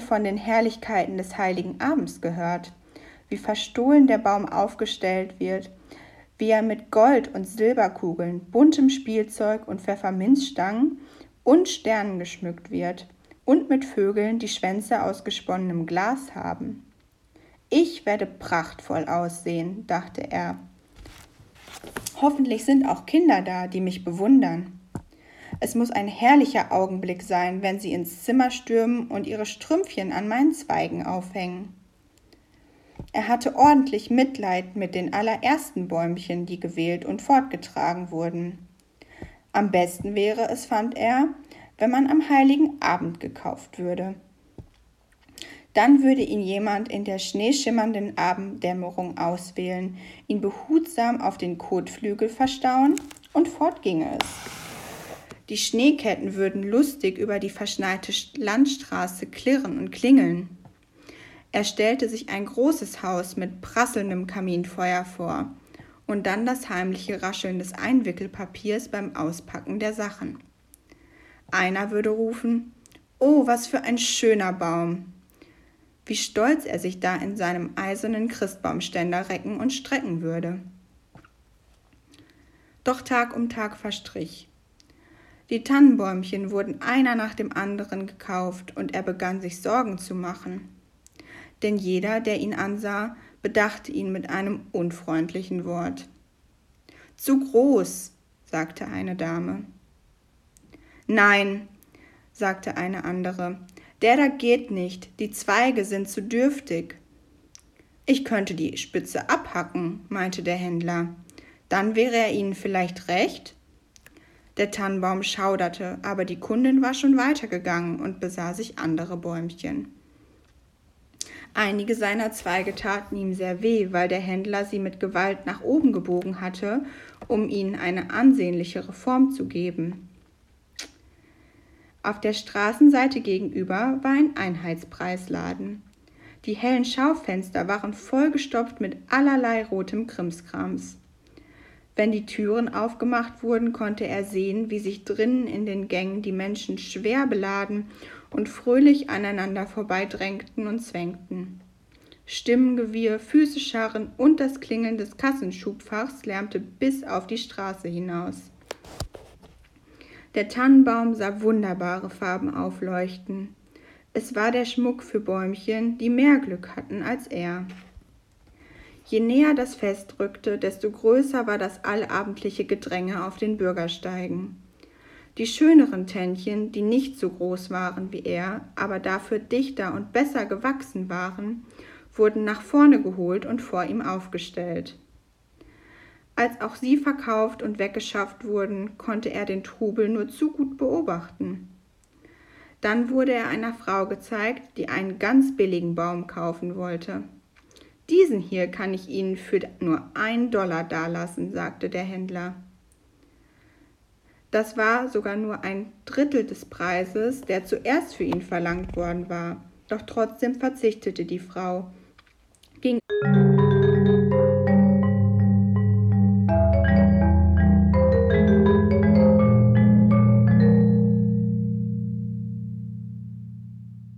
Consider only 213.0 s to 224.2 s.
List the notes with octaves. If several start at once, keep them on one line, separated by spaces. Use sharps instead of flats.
G#4
C#3 G3
G4
G2 G#4
G4
G#4
G3
G#4
G2 C5
G3 C#5
G#2
G3
G#2
G3
E2 E5
C#5
E3 G3
C#5
E2
E3 G3
G2 C5
A#4
E3 G#3 G#4
G4
G2 G#4
C#5
E3 G#3
C5
A#2
F3 G#3
A#2 C#5
F3 G#3
A#4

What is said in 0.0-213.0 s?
von den Herrlichkeiten des heiligen Abends gehört, wie verstohlen der Baum aufgestellt wird, wie er mit Gold- und Silberkugeln, buntem Spielzeug und Pfefferminzstangen und Sternen geschmückt wird und mit Vögeln, die Schwänze aus gesponnenem Glas haben. Ich werde prachtvoll aussehen, dachte er. Hoffentlich sind auch Kinder da, die mich bewundern. Es muss ein herrlicher Augenblick sein, wenn sie ins Zimmer stürmen und ihre Strümpfchen an meinen Zweigen aufhängen. Er hatte ordentlich Mitleid mit den allerersten Bäumchen, die gewählt und fortgetragen wurden. Am besten wäre es, fand er, wenn man am heiligen Abend gekauft würde. Dann würde ihn jemand in der schneeschimmernden Abenddämmerung auswählen, ihn behutsam auf den Kotflügel verstauen und fort ginge es. Die Schneeketten würden lustig über die verschneite Landstraße klirren und klingeln. Er stellte sich ein großes Haus mit prasselndem Kaminfeuer vor, und dann das heimliche Rascheln des Einwickelpapiers beim Auspacken der Sachen. Einer würde rufen, Oh, was für ein schöner Baum. Wie stolz er sich da in seinem eisernen Christbaumständer recken und strecken würde. Doch Tag um Tag verstrich. Die Tannenbäumchen wurden einer nach dem anderen gekauft, und er begann sich Sorgen zu machen. Denn jeder, der ihn ansah, bedachte ihn mit einem unfreundlichen Wort. Zu groß, sagte eine Dame. Nein, sagte eine andere, der da geht nicht, die Zweige sind zu dürftig. Ich könnte die Spitze abhacken, meinte der Händler. Dann wäre er Ihnen vielleicht recht? Der Tannenbaum schauderte, aber die Kundin war schon weitergegangen und besah sich andere Bäumchen. Einige seiner Zweige taten ihm sehr weh, weil der Händler sie mit Gewalt nach oben gebogen hatte, um ihnen eine ansehnlichere Form zu geben. Auf der Straßenseite gegenüber war ein Einheitspreisladen. Die hellen Schaufenster waren vollgestopft mit allerlei rotem Krimskrams. Wenn die Türen aufgemacht wurden, konnte er sehen, wie sich drinnen in den Gängen die Menschen schwer beladen und fröhlich aneinander vorbeidrängten und zwängten. Stimmengewirr, Füße scharren und das Klingeln des Kassenschubfachs lärmte bis auf die Straße hinaus. Der Tannenbaum sah wunderbare Farben aufleuchten. Es war der Schmuck für Bäumchen, die mehr Glück hatten als er. Je näher das Fest rückte, desto größer war das allabendliche Gedränge auf den Bürgersteigen. Die schöneren Tännchen, die nicht so groß waren wie er, aber dafür dichter und besser gewachsen waren, wurden nach vorne geholt und vor ihm aufgestellt. Als auch sie verkauft und weggeschafft wurden, konnte er den Trubel nur zu gut beobachten. Dann wurde er einer Frau gezeigt, die einen ganz billigen Baum kaufen wollte. Diesen hier kann ich Ihnen für nur einen Dollar dalassen, sagte der Händler. Das war sogar nur ein Drittel des Preises, der zuerst für ihn verlangt worden war. Doch trotzdem verzichtete die Frau, ging